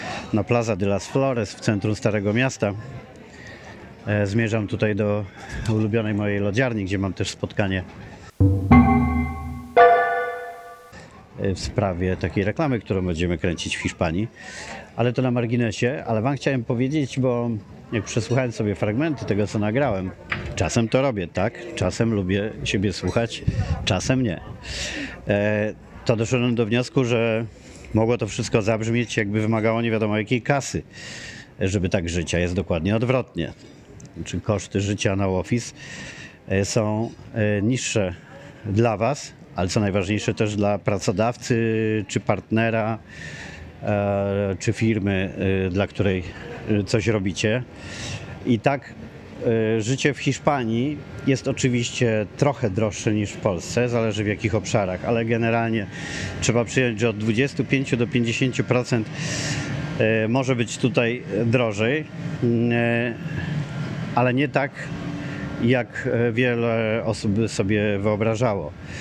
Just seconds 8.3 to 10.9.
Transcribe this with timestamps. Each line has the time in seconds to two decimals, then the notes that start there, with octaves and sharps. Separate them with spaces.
8.40 G2
8.71 D#2 C#3 B3 G5 C#6 C7
9.77 B4 F5 G5 D6 F#6 A6